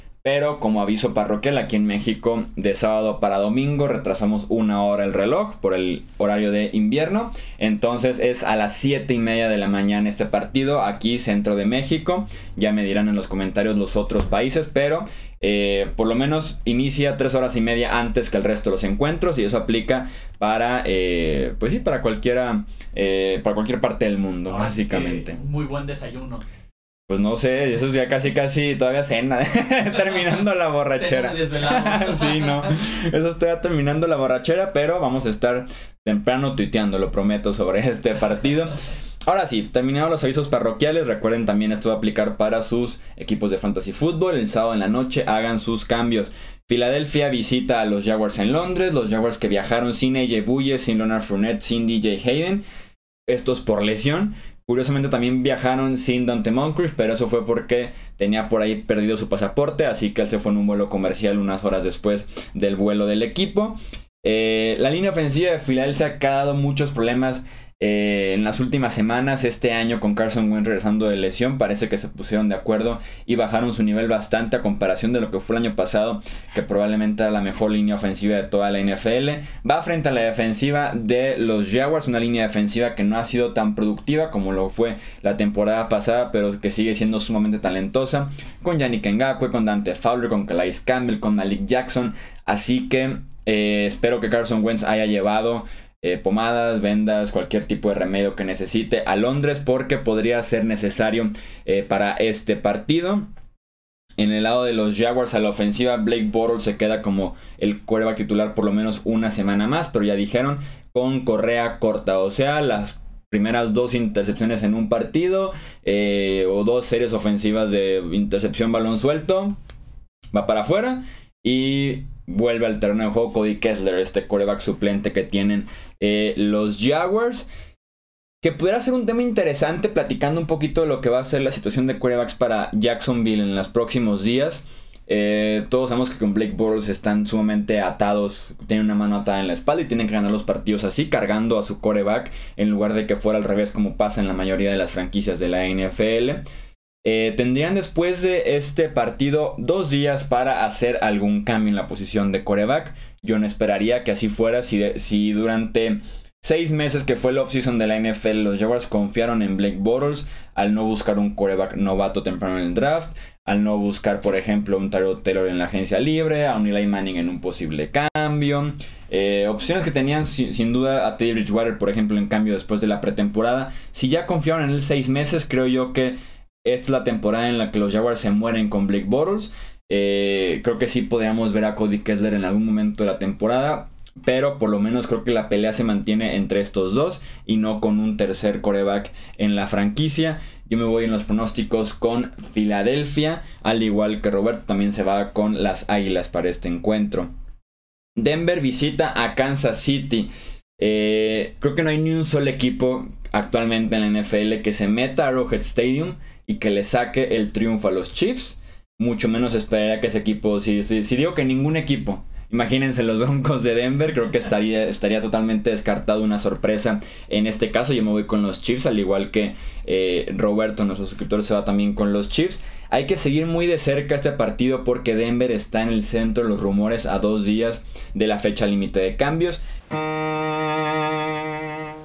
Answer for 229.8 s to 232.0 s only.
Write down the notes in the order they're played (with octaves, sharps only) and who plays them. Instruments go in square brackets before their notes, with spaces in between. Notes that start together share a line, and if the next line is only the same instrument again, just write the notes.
[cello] D#3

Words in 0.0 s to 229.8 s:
Pero como aviso parroquial, aquí en México de sábado para domingo retrasamos una hora el reloj por el horario de invierno. Entonces es a las 7 y media de la mañana este partido aquí centro de México. Ya me dirán en los comentarios los otros países, pero eh, por lo menos inicia tres horas y media antes que el resto de los encuentros y eso aplica para, eh, pues sí, para cualquiera, eh, para cualquier parte del mundo, básicamente. Muy buen desayuno. Pues no sé, eso es ya casi casi todavía cena, terminando la borrachera. sí, no. Eso estoy terminando la borrachera, pero vamos a estar temprano tuiteando, lo prometo, sobre este partido. Ahora sí, terminados los avisos parroquiales, recuerden también esto va a aplicar para sus equipos de fantasy fútbol. El sábado en la noche hagan sus cambios. Filadelfia visita a los Jaguars en Londres, los Jaguars que viajaron sin AJ Buye, sin Leonard Fournette, sin DJ Hayden. Estos por lesión. Curiosamente también viajaron sin Dante Moncrief, pero eso fue porque tenía por ahí perdido su pasaporte, así que él se fue en un vuelo comercial unas horas después del vuelo del equipo. Eh, la línea ofensiva de Filadelfia ha dado muchos problemas eh, en las últimas semanas, este año con Carson Wentz regresando de lesión, parece que se pusieron de acuerdo y bajaron su nivel bastante a comparación de lo que fue el año pasado, que probablemente era la mejor línea ofensiva de toda la NFL. Va frente a la defensiva de los Jaguars, una línea defensiva que no ha sido tan productiva como lo fue la temporada pasada, pero que sigue siendo sumamente talentosa, con Yannick Ngakwe, con Dante Fowler, con Calais Campbell, con Malik Jackson. Así que eh, espero que Carson Wentz haya llevado eh, pomadas, vendas, cualquier tipo de remedio que necesite a Londres porque podría ser necesario eh, para este partido. En el lado de los Jaguars a la ofensiva, Blake Bortles se queda como el quarterback titular por lo menos una semana más, pero ya dijeron con correa corta, o sea, las primeras dos intercepciones en un partido eh, o dos series ofensivas de intercepción balón suelto, va para afuera y vuelve al terreno de juego Cody Kessler, este coreback suplente que tienen eh, los Jaguars. Que pudiera ser un tema interesante platicando un poquito de lo que va a ser la situación de corebacks para Jacksonville en los próximos días. Eh, todos sabemos que con Blake Bortles están sumamente atados, tienen una mano atada en la espalda y tienen que ganar los partidos así, cargando a su coreback en lugar de que fuera al revés como pasa en la mayoría de las franquicias de la NFL. Eh, tendrían después de este partido dos días para hacer algún cambio en la posición de coreback. Yo no esperaría que así fuera si, durante seis meses que fue el offseason de la NFL los Jaguars confiaron en Blake Bortles al no buscar un coreback novato temprano en el draft, al no buscar por ejemplo un Tyrod Taylor en la agencia libre, a un Eli Manning en un posible cambio. Eh, opciones que tenían sin, duda a Teddy Bridgewater por ejemplo en cambio después de la pretemporada. Si ya confiaron en él seis meses creo yo que esta es la temporada en la que los Jaguars se mueren con Blake Bortles. Eh, creo que sí podríamos ver a Cody Kessler en algún momento de la temporada. Pero por lo menos creo que la pelea se mantiene entre estos dos y no con un tercer coreback en la franquicia. Yo me voy en los pronósticos con Filadelfia, al igual que Roberto también se va con las Águilas para este encuentro. Denver visita a Kansas City. Eh, creo que no hay ni un solo equipo actualmente en la NFL que se meta a Arrowhead Stadium y que le saque el triunfo a los Chiefs. Mucho menos esperaría que ese equipo, si, si, digo que ningún equipo Imagínense los Broncos de Denver, creo que estaría, estaría totalmente descartado una sorpresa. En este caso yo me voy con los Chiefs, al igual que eh, Roberto, nuestro suscriptor, se va también con los Chiefs. Hay que seguir muy de cerca este partido porque Denver está en el centro de los rumores a dos días de la fecha límite de cambios.